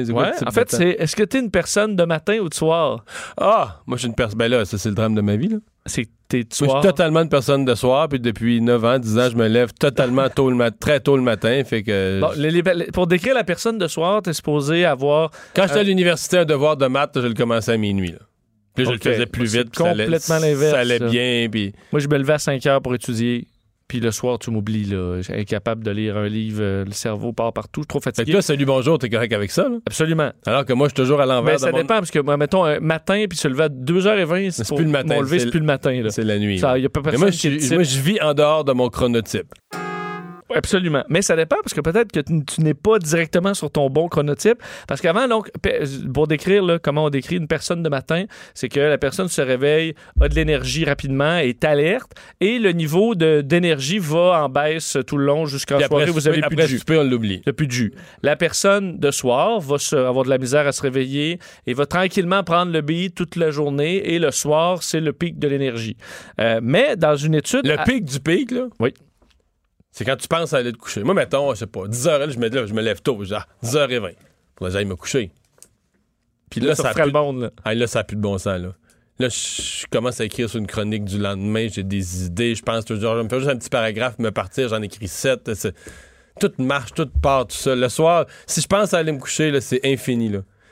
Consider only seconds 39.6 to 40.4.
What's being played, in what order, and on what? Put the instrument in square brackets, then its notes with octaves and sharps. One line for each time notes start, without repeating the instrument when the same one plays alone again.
[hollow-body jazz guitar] F2 D#3 [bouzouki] F3 F#4 [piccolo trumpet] G#4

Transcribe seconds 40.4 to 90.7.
Absolument. Mais ça dépend parce que peut-être que tu, n'es pas directement sur ton bon chronotype. Parce qu'avant, donc, pour décrire là, comment on décrit une personne de matin, c'est que la personne se réveille, a de l'énergie rapidement, est alerte et le niveau d'énergie va en baisse tout le long jusqu'en soirée. après, Vous avez plus de jus. souper, on l'oublie. Le plus de jus. La personne de soir va se- avoir de la misère à se réveiller et va tranquillement prendre le beat toute la journée et le soir, c'est le pic de l'énergie. Euh, mais dans une étude... Le à- pic du pic, là? Oui. C'est quand tu penses à aller te coucher. Moi, mettons, je sais pas, 10h, je me lève, je me lève tôt, genre 10h20. Pour que j'aille me coucher. Puis là, ça ferait plus, le monde. là. ah, là, ça a plus de bon sens, là. Là, je commence à écrire sur une chronique du lendemain, j'ai des idées, je pense toujours, je me faire juste un petit paragraphe, me partir, j'en écris sept. Tout marche, tout part, tout ça. Le soir, si je pense à aller me coucher, c'est infini, là.